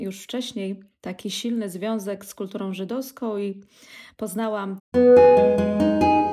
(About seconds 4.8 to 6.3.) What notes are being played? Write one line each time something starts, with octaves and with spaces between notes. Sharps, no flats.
B3
G#4
G#3
G#3
D#4
G#4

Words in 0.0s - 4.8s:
już wcześniej taki silny związek z kulturą żydowską i poznałam